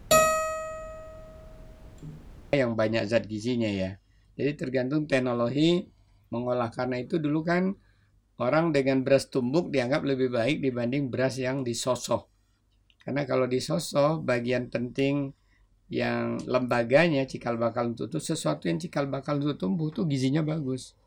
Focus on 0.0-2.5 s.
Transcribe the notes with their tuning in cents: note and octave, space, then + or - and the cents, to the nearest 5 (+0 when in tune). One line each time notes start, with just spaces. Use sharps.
D#5 +30